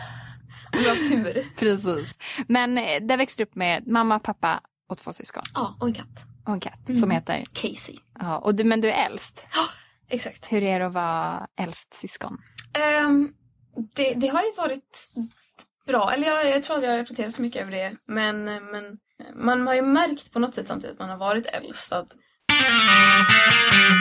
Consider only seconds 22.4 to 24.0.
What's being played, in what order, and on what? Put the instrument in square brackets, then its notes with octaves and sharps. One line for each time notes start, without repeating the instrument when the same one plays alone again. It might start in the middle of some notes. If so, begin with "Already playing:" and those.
[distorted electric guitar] D4
C4
A#3
A3
[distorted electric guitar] G3 [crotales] D#6 F#6 A#6 D#7
[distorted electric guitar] A3 [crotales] A6 C7 F#7
[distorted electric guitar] A#3
[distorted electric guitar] G3 [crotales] F#6 A6 D7 F#7